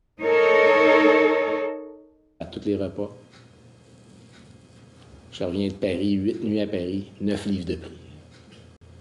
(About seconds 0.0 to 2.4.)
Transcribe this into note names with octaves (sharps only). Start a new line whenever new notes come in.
D#4 A4 A#4 C#5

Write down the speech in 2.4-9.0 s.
à tous les repas. Je reviens de Paris, huit nuits à Paris, neuf livres de prix.